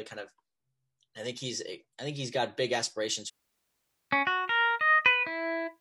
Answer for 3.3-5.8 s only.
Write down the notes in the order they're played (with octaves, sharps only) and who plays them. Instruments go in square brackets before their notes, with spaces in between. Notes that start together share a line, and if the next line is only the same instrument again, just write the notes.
[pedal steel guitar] C#4
F#4
A#4
D#5
B4
E4